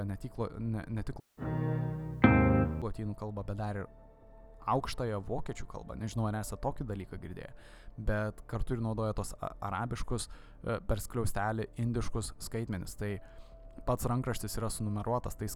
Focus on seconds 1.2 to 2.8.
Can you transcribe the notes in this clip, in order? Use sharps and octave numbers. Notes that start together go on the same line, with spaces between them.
B1 D#3
D#2 G#2 C3 A#3 C4